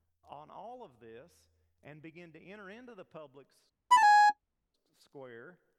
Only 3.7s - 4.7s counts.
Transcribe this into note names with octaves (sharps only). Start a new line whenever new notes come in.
B5
A5
G#5